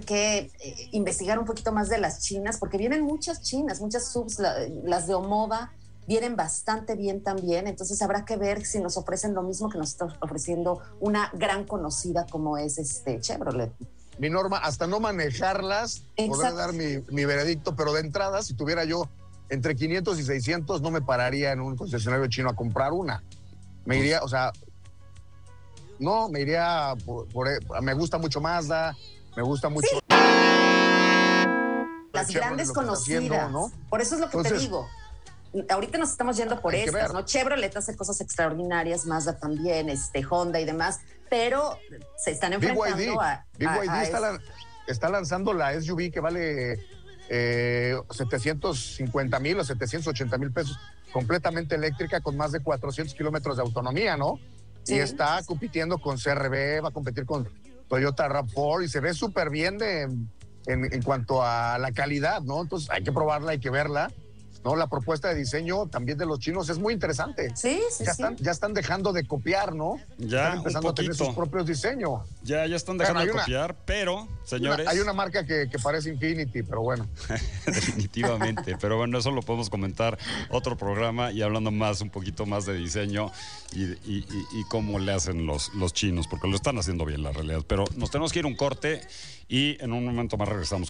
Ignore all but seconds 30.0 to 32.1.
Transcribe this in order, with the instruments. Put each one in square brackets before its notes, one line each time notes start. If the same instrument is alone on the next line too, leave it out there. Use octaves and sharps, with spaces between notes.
[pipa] D3 D#3 G3 [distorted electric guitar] F#3 [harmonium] A#3 C4 [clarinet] E4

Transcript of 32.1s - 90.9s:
las Chevrolet, grandes conocidas. haciendo, ¿no? Por eso es lo que te digo. Ahorita nos estamos yendo por Hay que estas. ¿no? Chevrolet hace cosas extraordinarias, Mazda también, este, Honda y demás, pero se están BYD, enfrentando a, BYD a- a está, es- lan- está lanzando la SUV que vale eh, 750 mil o 780 mil pesos, completamente eléctrica con más de 400 kilómetros de autonomía, ¿no? Sí. Y está compitiendo con CRB, va a competir con Toyota RAV4 y se ve súper bien de, en, en cuanto a la calidad, ¿no? Entonces hay que probarla, hay que verla. ¿No? La propuesta de diseño también de los chinos es muy interesante. Sí, sí, ya sí. Están, ya están dejando de copiar, ¿no? Ya, están un empezando a tener sus propios diseños. Ya, ya están dejando Bueno, de una- copiar, pero, señores. Una- hay una marca que, que parece Infinity, pero bueno. Definitivamente, pero bueno, eso lo podemos comentar otro programa y hablando más, un poquito más de diseño y, y- y- y cómo le hacen los, los chinos, porque lo están haciendo bien la realidad. Pero nos tenemos que ir a un corte y en un momento más regresamos